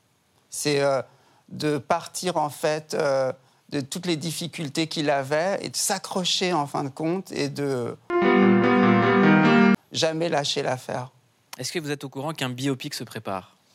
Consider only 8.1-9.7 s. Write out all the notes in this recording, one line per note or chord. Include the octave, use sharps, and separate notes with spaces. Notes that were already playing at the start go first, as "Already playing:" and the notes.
Already playing: F4
G3 B3
A#2
G3 B3
A#2
G3 B3
D#3
G3 A#3